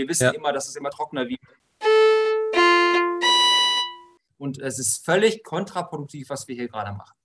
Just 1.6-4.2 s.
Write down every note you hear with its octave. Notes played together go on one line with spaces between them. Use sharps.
A4
F4
B5